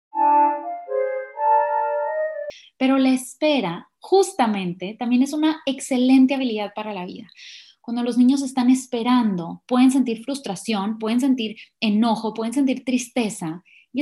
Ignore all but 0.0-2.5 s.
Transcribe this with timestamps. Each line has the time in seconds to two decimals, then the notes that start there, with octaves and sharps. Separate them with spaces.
0.14 D4 E4 G#5 A5
0.63 F5
0.87 G#4 C5 C#5
1.34 A#4 D5 A5 A#5
2.03 D#5
2.30 D5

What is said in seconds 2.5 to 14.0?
Pero la espera, justamente, también es una excelente habilidad para la vida. Cuando los niños están esperando, pueden sentir frustración, pueden sentir enojo, pueden sentir tristeza, y